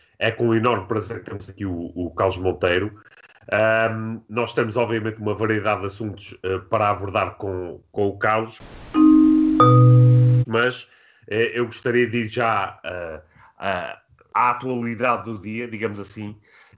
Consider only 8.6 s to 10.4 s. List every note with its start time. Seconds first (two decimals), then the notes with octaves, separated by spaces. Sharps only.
8.94 C4 D#4
9.60 B2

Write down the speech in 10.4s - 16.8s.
mas uh, eu gostaria de ir já uh, à atualidade do dia, digamos assim.